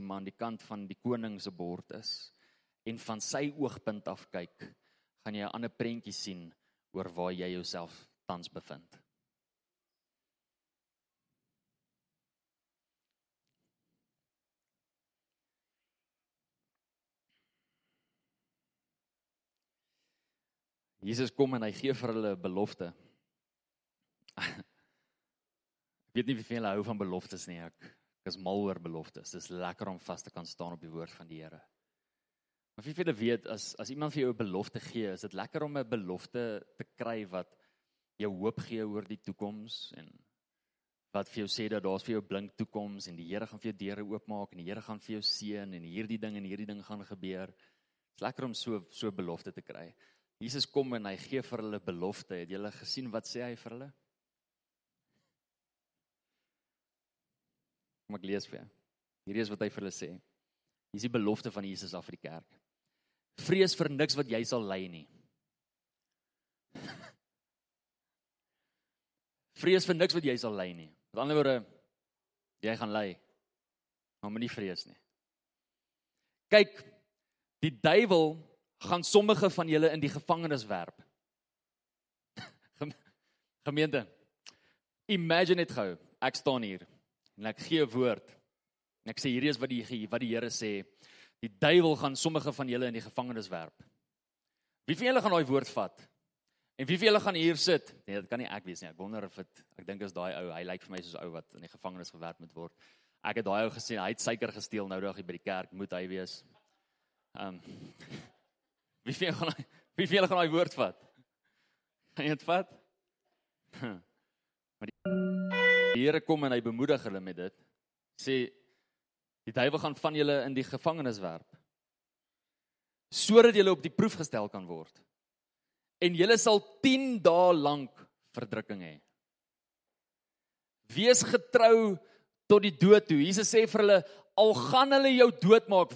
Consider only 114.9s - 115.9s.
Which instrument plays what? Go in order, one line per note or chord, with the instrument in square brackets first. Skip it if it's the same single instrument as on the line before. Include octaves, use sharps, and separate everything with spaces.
[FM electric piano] F#3 D5 F6
[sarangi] B4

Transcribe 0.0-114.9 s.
maar aan die kant van die koning se bord is en van sy oogpunt af kyk, gaan jy 'n ander prentjie sien oor waar jy jouself tans bevind. Jesus kom en hy gee vir hulle 'n belofte. Ek weet nie wie veel hou van beloftes nie. Ek, ek is mal oor beloftes. Dit is lekker om vas te kan staan op die woord van die Here. Maar wie julle weet as as iemand vir jou 'n belofte gee, is dit lekker om 'n belofte te kry wat jou hoop gee oor die toekoms en wat vir jou sê dat daar's vir jou blink toekoms en die Here gaan vir jou deure oopmaak en die Here gaan vir jou seën en hierdie ding en hierdie ding gaan gebeur. Dit's lekker om so so belofte te kry. Jesus kom en hy gee vir hulle belofte. Het julle gesien wat sê hy vir hulle? Kom ek lees vir jou. Hierdie is wat hy vir hulle sê. Hier is die belofte van Jesus af vir die kerk. Vrees vir niks wat jy sal ly nie. Vrees vir niks wat jy sal ly nie. Met ander woorde, jy gaan ly. Maar moenie vrees nie. Kyk, die duiwel gaan sommige van julle in die gevangenis werp. Gemeente. Imagine dit gou. Ek staan hier en ek gee 'n woord. En ek sê hierdie is wat die wat die Here sê. Die duiwel gaan sommige van julle in die gevangenis werp. Wie van julle gaan daai woord vat? En wie van julle gaan hier sit? Nee, dit kan nie ek wees nie. Ek wonder of dit ek dink is daai ou. Hy lyk vir my soos ou wat in die gevangenis gewerp moet word. Ek het daai ou gesien. Hy het suiker gesteel nou dag hier by die kerk. Moet hy wees? Ehm um, Wie van julle gaan wie van julle gaan daai woord vat? Gaan jy dit vat? Maar